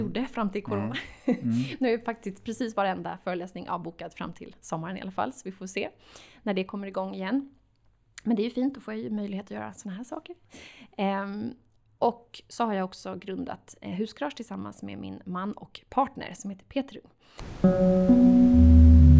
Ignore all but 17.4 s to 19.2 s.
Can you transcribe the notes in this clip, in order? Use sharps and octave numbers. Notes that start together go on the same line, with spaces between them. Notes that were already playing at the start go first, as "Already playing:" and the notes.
F#3
B3
D#2
D3